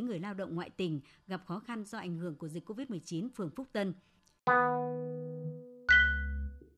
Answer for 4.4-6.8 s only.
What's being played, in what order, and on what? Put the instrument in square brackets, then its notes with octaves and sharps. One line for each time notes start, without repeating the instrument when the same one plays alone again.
[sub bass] D#3 [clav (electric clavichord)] B3
[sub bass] C#2 [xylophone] F#6 B6 G7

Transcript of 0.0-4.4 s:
người lao động ngoại tỉnh gặp khó khăn do ảnh hưởng của dịch COVID-19 phường Phúc Tân.